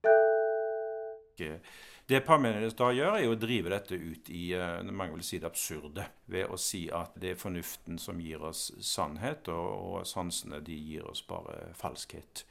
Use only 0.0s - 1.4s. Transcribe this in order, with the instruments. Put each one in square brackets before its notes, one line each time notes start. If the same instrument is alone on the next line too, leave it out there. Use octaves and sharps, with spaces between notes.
[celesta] A4 E5 G5 F#6 G6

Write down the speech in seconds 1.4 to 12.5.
Uh, det Parmenides da gjør, er å drive dette ut i uh, mange vil si det absurde. Ved å si at det er fornuften som gir oss sannhet, og, og sansene de gir oss bare falskhet.